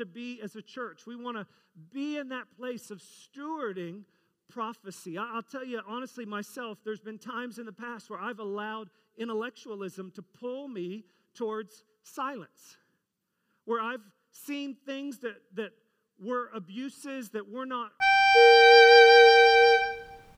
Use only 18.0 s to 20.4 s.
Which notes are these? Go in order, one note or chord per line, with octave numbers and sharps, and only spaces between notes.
G5
A#4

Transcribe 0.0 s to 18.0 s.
be as a church. We want to be in that place of stewarding prophecy. I'll tell you honestly, myself, there's been times in the past where I've allowed intellectualism to pull me towards silence, where I've seen things that, that were abuses that were not